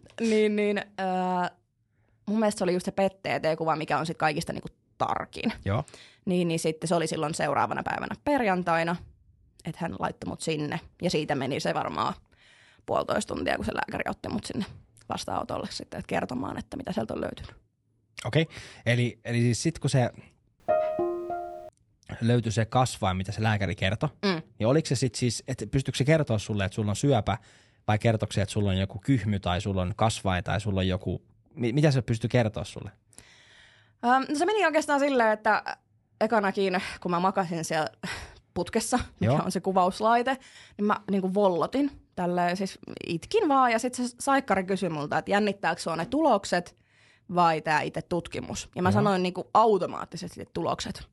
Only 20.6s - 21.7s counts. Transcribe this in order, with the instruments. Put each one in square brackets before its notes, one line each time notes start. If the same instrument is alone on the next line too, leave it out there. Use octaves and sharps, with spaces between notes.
[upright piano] D#5 [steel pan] F5
[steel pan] F4
F5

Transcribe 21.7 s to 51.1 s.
löytyi se kasvain, mitä se lääkäri kertoi, mm. niin oliko se sitten siis, että pystyykö se kertoa sulle, että sulla on syöpä, vai kertoiko se, että sulla on joku kyhmy, tai sulla on kasvain, tai sulla on joku, mitä se pystyy kertoa sulle? Um, no se meni oikeastaan silleen, että ekanakin, kun mä makasin siellä putkessa, mikä Joo. on se kuvauslaite, niin mä niin kuin vollotin tälleen, siis itkin vaan, ja sitten se saikkari kysyi multa, että jännittääkö sua ne tulokset, vai tämä itse tutkimus. Ja mä Joo. sanoin niin kuin automaattisesti tulokset.